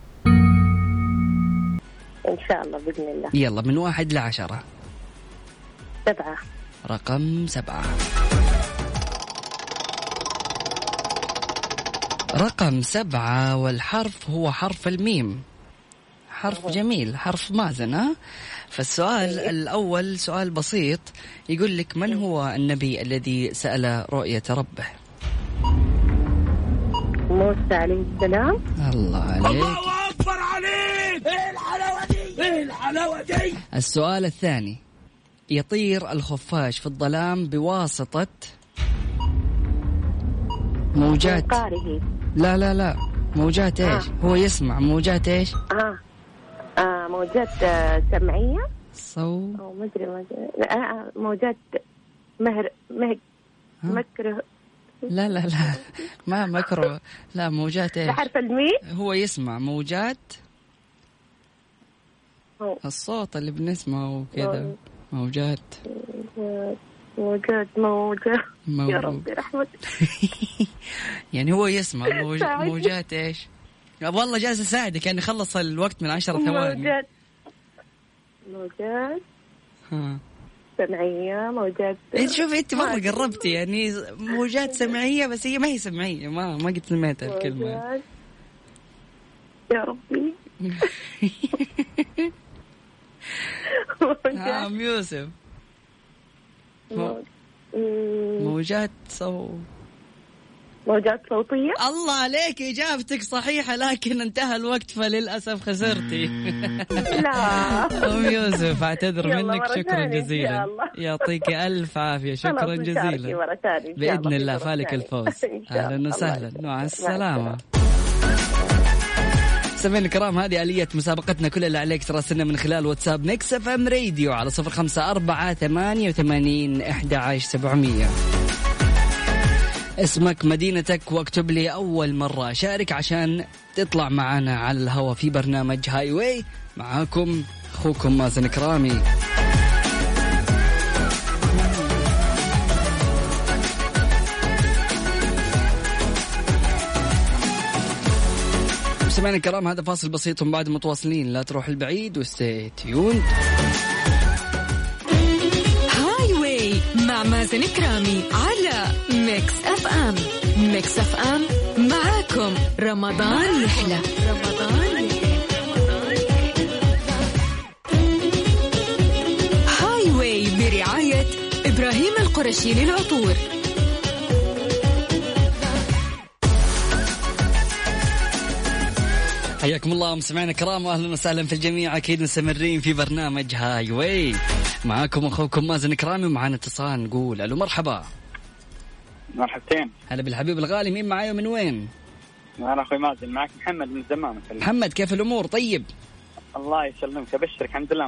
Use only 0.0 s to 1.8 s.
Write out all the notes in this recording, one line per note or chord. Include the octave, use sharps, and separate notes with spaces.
A1 F#2 F3 A#3 D#6 C#7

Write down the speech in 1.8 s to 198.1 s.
إن شاء الله بإذن الله. يلا من واحد لعشرة سبعة. رقم سبعة. رقم سبعة والحرف هو حرف الميم. حرف جميل حرف مازن ها؟ فالسؤال الأول سؤال بسيط يقول لك من هو النبي الذي سأل رؤية ربه؟ موسى عليه السلام. الله عليك. دي السؤال الثاني. يطير الخفاش في الظلام بواسطة موجات لا لا لا. موجات إيش؟ هو يسمع. موجات إيش؟ آه, آه موجات آه سمعية. صو أو أدري. آه آه، موجات مهر مهر مكره لا لا لا. ما مكرو لا موجات إيش؟ بحرف الميم هو يسمع. موجات. الصوت. اللي بنسمعه وكذا. موجات. موجات موجات. مو- يا ربي رحمتك. يعني هو يسمع. موج... موجات إيش؟ والله جالس أساعدك. يعني خلص الوقت من عشرة ثواني. موجات. موجات. ها. سمعية موجات. انت شوفي أنت مرة قربتي. يعني موجات سمعية بس هي ما هي سمعية. ما ما قد سمعت موجات. يا ربي. نعم يوسف. موجات صو موجات صوتية؟ الله عليك إجابتك صحيحة لكن انتهى الوقت فللأسف خسرتي. لا. أم يوسف أعتذر يلا منك شكرا جزيلا. يعطيك ألف عافية شكرا جزيلا. بإذن الله فالك. الفوز. أهلا وسهلا. مع يسلمك. سمعنا الكرام هذه آلية مسابقتنا كل اللي عليك تراسلنا من خلال واتساب Mix FM Radio على صفر خمسة أربعة ثمانية وثمانين إحدى عشر سبعمية. اسمك مدينتك واكتب لي أول مرة شارك عشان تطلع معنا على الهواء في برنامج Highway معاكم أخوكم مازن كرامي. مستمعينا الكرام هذا فاصل بسيط ومن بعد متواصلين. لا تروح البعيد و stay Highway مع مازن كرامي على Mix FM. Mix FM معاكم. رمضان يحلى. رمضان Highway برعاية إبراهيم القرشي للعطور. حياكم الله مستمعينا الكرام واهلا وسهلا في الجميع. أكيد مستمرين في برنامج Highway. معاكم أخوكم مازن كرامي ومعنا اتصال نقول ألو مرحبا. مرحبتين. هلا بالحبيب الغالي مين معاي ومن وين؟ أنا أخوي مازن معك محمد من الدمام محمد كيف الأمور؟ طيب؟ الله يسلمك أبشرك الحمد لله